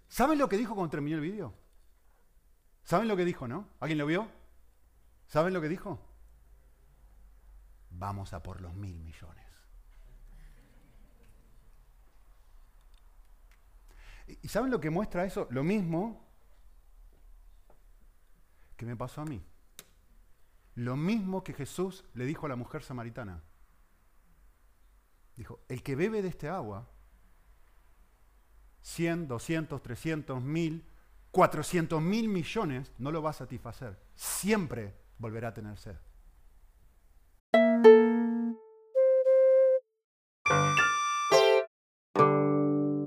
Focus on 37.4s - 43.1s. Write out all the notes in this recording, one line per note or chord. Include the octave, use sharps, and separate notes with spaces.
A#3 E5
A4
C5
C5
G1 D6 D7
F6 A6 E7
G4 A4 C5 E5
G2 D3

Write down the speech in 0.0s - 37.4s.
¿Saben lo que dijo cuando terminó el vídeo? ¿Saben lo que dijo, no? ¿Alguien lo vio? ¿Saben lo que dijo? Vamos a por los mil millones. ¿Y saben lo que muestra eso? Lo mismo que me pasó a mí. Lo mismo que Jesús le dijo a la mujer samaritana. Dijo, el que bebe de este agua 100, 200, 300, 1000, 400 mil millones, no lo va a satisfacer. Siempre volverá a tener sed.